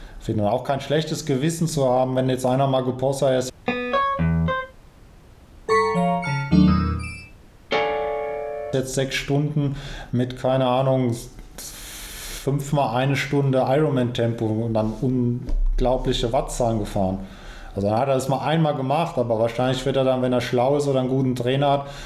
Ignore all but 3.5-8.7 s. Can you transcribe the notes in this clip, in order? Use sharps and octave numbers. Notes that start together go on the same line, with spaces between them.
B3
C#5
E2
C5
G1 A4 A#5 C#6 B6 C#7
F3 C#5 F5 A#5
C#3 A5 F6 C#7
D#2 D#3 F#3 A3 D4
E2 A#2 B3 D#6 E6
D7 E7
A4 C#5 D5 F5 F#5 G#5